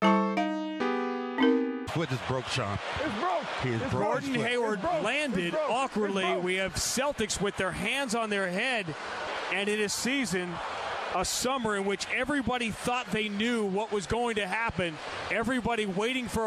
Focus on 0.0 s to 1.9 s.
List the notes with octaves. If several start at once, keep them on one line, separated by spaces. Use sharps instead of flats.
G3 E4 A4 C5 A5 C#6
D#4 F5
B3 G4 G#4
C4 D#4 A#4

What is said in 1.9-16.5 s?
foot is broke, Sean. It's broke. He is It's broke. Gordon Hayward broke. landed awkwardly. We have Celtics with their hands on their head, and it is season. A summer in which everybody thought they knew what was going to happen. Everybody waiting for